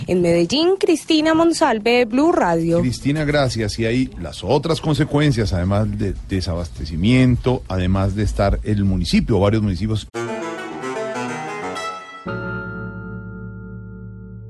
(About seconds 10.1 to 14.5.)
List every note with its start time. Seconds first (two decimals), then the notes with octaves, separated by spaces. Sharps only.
10.15 A#2
10.27 A3
10.41 E3
10.58 F#4
10.70 D#2
10.82 C3
10.95 A3
11.14 B2
11.28 D#3
11.47 G#3
11.62 F#2
11.75 E5
12.26 A#1 A2 F#3 A4 D#6 F6